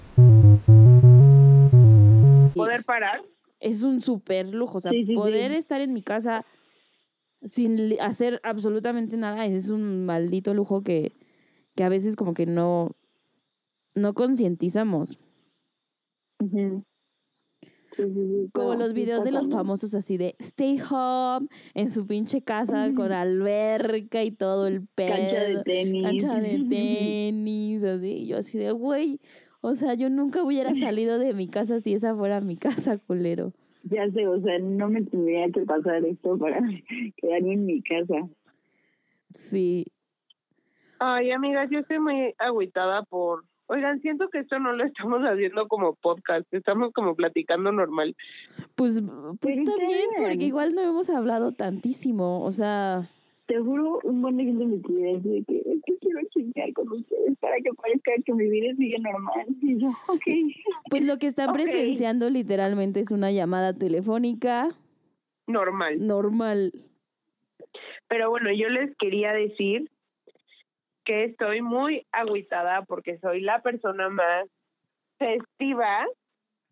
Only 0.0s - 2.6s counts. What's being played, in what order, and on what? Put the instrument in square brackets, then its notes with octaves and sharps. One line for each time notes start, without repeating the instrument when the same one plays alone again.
[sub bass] B2
A2
G#2
A2
B2
B2
C#3
B2
A2
G#2
A2
C#3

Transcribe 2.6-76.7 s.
poder parar. es un súper lujo, o sea, Sí, sí, poder estar en mi casa sin hacer absolutamente nada, es un maldito lujo que, que a veces como que no, no concientizamos. Como los videos de los famosos así de stay home en su pinche casa con alberca y todo el pedo. Cancha de tenis. Cancha de tenis, así. Y yo así de, güey, o sea, yo nunca hubiera salido de mi casa si esa fuera mi casa, culero. Ya sé, o sea, no me tendría que pasar esto para quedarme en mi casa. Sí. Ay, amigas, yo estoy muy agüitada por... Oigan, siento que esto no lo estamos haciendo como podcast, estamos como platicando normal. Pues, pues está bien. porque igual no hemos hablado tantísimo. O sea, Te juro, un buen de gente me escribe así de que es que quiero chingar con ustedes para que parezca que mi vida sigue normal. Y yo, ok. pues lo que están presenciando literalmente es una llamada telefónica Normal. normal. Pero bueno, yo les quería decir que estoy muy agüitada porque soy la persona más festiva